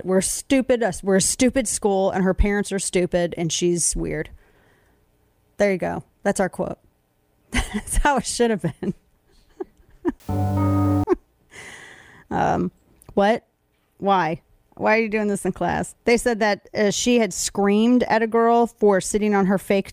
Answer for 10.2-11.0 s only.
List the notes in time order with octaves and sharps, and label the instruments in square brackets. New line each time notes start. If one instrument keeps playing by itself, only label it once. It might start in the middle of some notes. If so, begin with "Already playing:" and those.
[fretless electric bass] G2 [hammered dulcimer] D3
[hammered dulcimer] D#4
D3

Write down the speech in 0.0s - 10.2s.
We're stupid. We're a stupid school and her parents are stupid and she's weird. There you go. That's our quote. That's how it should have been.